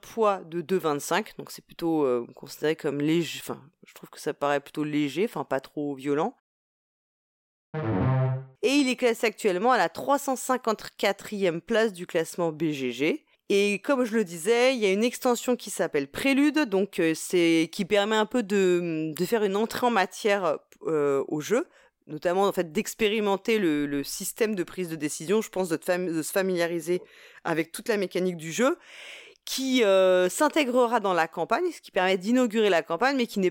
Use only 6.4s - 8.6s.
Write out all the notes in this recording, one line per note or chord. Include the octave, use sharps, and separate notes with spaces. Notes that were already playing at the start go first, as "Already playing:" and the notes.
D#3
A2
F#2
C3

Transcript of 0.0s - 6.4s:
poids de 2,25, donc c'est plutôt euh, considéré comme léger, enfin je trouve que ça paraît plutôt léger, enfin pas trop violent.